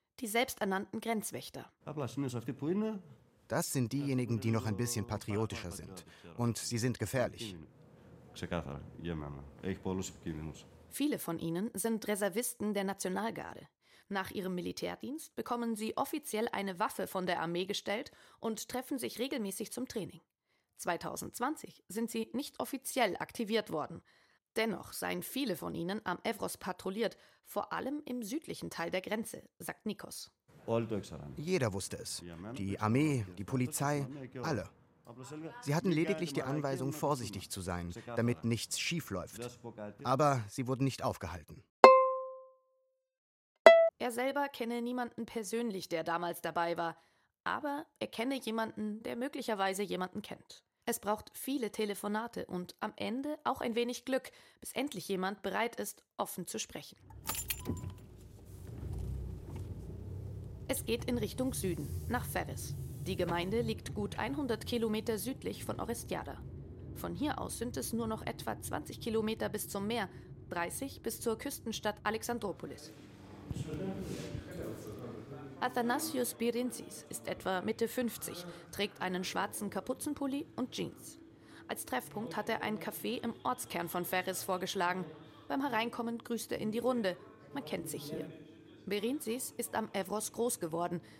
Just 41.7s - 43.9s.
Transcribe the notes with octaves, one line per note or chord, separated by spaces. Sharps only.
C5
E5